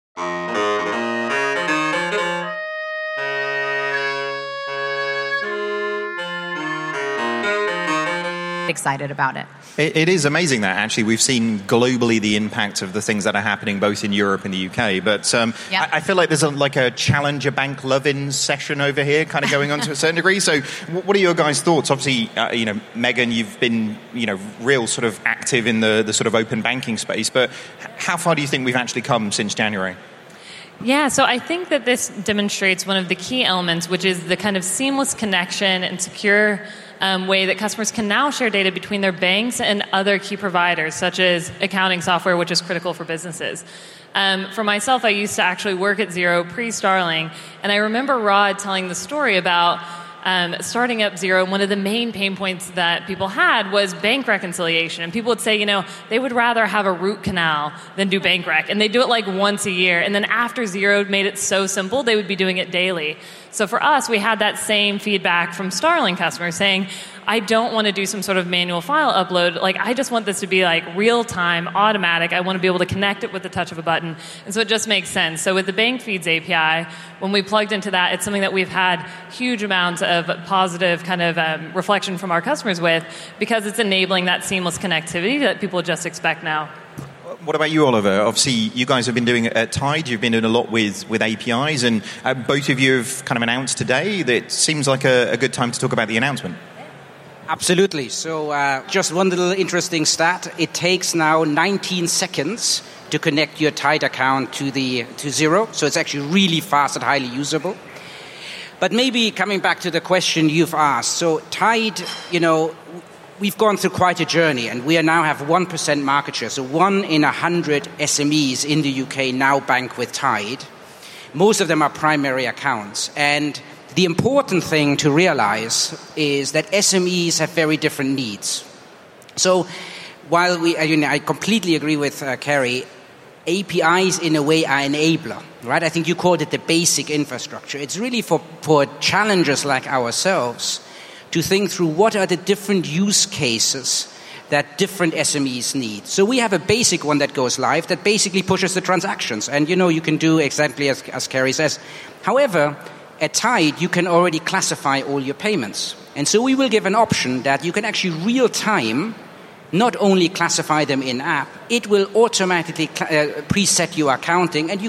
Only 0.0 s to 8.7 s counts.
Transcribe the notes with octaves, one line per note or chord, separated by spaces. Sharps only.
F2 D#5
A#2
G#2
F2
G#2
A#2
C#3
F3
D#3 C#5
F3
C#5
G#3
F3
D#5
C#3
C#5
C#3
G#3 F4
F3
D#3
C#3 D#4
A#2
G#3
F3
D#3
F3
F3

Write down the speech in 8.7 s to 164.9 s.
excited about it. it, it is amazing that actually we've seen globally the impact of the things that are happening both in Europe and the UK. But um, yep. I, I, feel like there's a, like a challenger bank love-in session over here, kind of going on to a certain degree. So, what are your guys' thoughts? Obviously, uh, you know, Megan, you've been you know real sort of active in the the sort of open banking space, but how far do you think we've actually come since January? Yeah, so I think that this demonstrates one of the key elements, which is the kind of seamless connection and secure um, way that customers can now share data between their banks and other key providers, such as accounting software, which is critical for businesses. Um, for myself, I used to actually work at Xero pre Starling, and I remember Rod telling the story about um, starting up Xero, one of the main pain points that people had was bank reconciliation. And people would say, you know, they would rather have a root canal than do bank rec. And they do it like once a year. And then after Xero made it so simple, they would be doing it daily. So for us, we had that same feedback from Starling customers saying, I don't want to do some sort of manual file upload. Like, I just want this to be like real time, automatic. I want to be able to connect it with the touch of a button. And so it just makes sense. So with the Bank Feeds API, when we plugged into that, it's something that we've had huge amounts of positive kind of um, reflection from our customers with because it's enabling that seamless connectivity that people just expect now. What about you, Oliver? Obviously, you guys have been doing it at Tide. You've been doing a lot with, with APIs, and uh, both of you have kind of announced today that seems like a, a good time to talk about the announcement. Absolutely. So, uh, just one little interesting stat: it takes now 19 seconds to connect your Tide account to the to Xero. So it's actually really fast and highly usable. But maybe coming back to the question you've asked, so Tide, you know, we've gone through quite a journey, and we now have one percent market share. So one in hundred SMEs in the UK now bank with Tide. Most of them are primary accounts, and the important thing to realize is that SMEs have very different needs. So, while we, you know, I completely agree with uh, Keri, APIs in a way are enabler, right? I think you called it the basic infrastructure. It's really for, for challengers like ourselves to think through what are the different use cases that different SMEs need. So we have a basic one that goes live that basically pushes the transactions. And you know, you can do exactly as, as Keri says. However, at Tide, you can already classify all your payments. And so we will give an option that you can actually real time not only classify them in app, it will automatically uh, preset your accounting and you